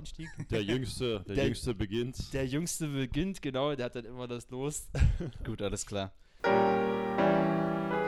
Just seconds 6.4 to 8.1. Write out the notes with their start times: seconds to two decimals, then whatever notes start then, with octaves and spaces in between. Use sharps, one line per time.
6.44 A#2 G3 C#4 G4 A#4
7.18 E3 G3 C#4
7.91 G#4 B4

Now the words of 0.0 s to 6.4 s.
Einstieg. Der Jüngste, der, der, Jüngste beginnt. Der Jüngste beginnt, genau, der hat dann immer das Los. Gut, alles klar.